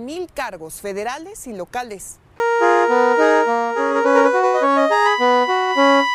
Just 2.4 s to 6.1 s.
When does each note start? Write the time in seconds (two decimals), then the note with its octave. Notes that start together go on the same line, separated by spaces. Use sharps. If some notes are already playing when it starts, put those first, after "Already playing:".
Already playing: A#4
2.61 F4 G#4
2.89 B3
3.18 D#4 G#4
3.47 A#3
3.76 C#4 G#4
3.94 A#4
4.04 C#4 B4
4.15 A#4
4.24 B4
4.33 F#4
4.43 B4
4.54 D#5
4.62 C#4 C#5
4.76 D#5
4.90 G#4 A#5
5.05 B5
5.20 B3
5.48 F#4
5.77 C#4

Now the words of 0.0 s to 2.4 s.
mil cargos federales y locales.